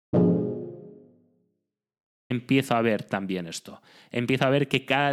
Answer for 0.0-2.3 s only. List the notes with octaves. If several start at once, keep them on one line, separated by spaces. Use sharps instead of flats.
G#2 B2 D3 F3 G#3